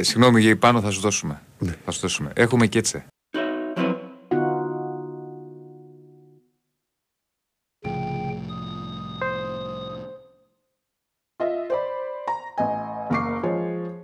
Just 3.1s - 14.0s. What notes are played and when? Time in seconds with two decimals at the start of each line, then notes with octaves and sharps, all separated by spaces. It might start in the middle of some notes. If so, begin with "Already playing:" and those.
3.34 D#4 F#4 C#5 E5
3.76 F3 F#3 C4 E4 B4 C#5
4.31 D3 B3 D#4 F4 F#4 F#5
7.84 C2 A2 C#3 F3 G5
8.49 D#6
9.22 C5
11.40 F4 D#5 E5
11.70 C5 D5 B5
12.28 A#5
12.58 A1 D#5 G#5
13.10 F#1 A#3 A#4 C#6 D6 C7
13.43 F3 G#3 C#5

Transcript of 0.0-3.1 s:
Συγγνώμη, για πάνω θα σου δώσουμε. Θα σου δώσουμε. Έχουμε και έτσι.